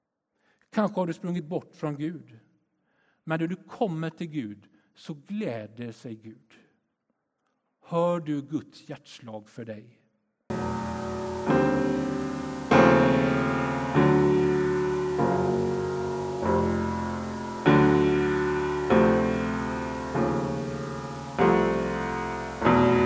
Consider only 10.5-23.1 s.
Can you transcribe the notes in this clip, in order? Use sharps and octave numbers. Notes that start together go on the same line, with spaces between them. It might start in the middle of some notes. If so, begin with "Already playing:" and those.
Already playing: F1 E2 B2 F#3
D#2 D3 G3 C4
D#2 C#3 F3 A3 C4
D2 D3 F#3
F#1 F2 C#3 F#3 A#3
F1 F2 C3
D2 D3 F#3
D2 C3 F3 A3 C4
D#2 C#3 F3 A3
C2 C3 F3 A3
F1 E2 B2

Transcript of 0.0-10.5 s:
Kanske har du sprungit bort från Gud. Men när du kommer till Gud så gläder sig Gud. Hör du Guds hjärtslag för dig,